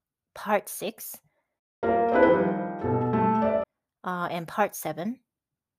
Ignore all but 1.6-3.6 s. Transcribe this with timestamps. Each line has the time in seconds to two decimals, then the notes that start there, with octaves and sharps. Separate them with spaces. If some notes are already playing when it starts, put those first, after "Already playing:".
1.83 A#3 F4 A#4
2.12 C4 D4 E4 G#4 B4 C5
2.27 D#3 F3 G3
2.81 B2 A4
3.13 A3
3.42 D5 E5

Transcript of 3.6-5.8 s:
uh, and part 7